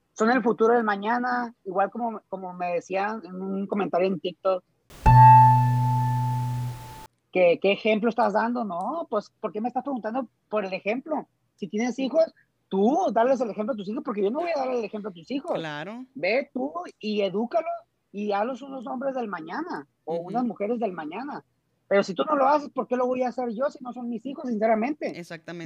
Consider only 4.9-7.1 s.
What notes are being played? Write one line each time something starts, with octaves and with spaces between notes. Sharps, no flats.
B2 A5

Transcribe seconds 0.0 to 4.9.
son el futuro del mañana, igual como, como me decían en un comentario en TikTok,